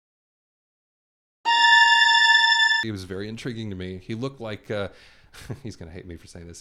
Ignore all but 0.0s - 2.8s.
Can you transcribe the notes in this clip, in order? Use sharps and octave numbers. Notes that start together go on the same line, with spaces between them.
A#5 A6